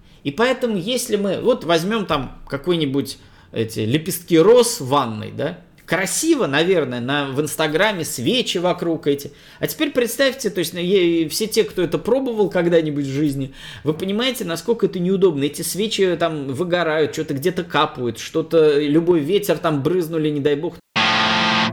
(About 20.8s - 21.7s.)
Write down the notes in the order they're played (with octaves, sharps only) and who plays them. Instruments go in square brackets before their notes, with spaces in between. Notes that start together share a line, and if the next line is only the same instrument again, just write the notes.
[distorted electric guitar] A2 F3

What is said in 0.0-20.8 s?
И поэтому, если мы, вот возьмем там какой-нибудь эти лепестки роз в ванной, да, красиво, наверное, на, в Инстаграме свечи вокруг эти. А теперь представьте, то есть все те, кто это пробовал когда-нибудь в жизни, вы понимаете, насколько это неудобно. Эти свечи там выгорают, что-то где-то капают, что-то, любой ветер там брызнули, не дай бог,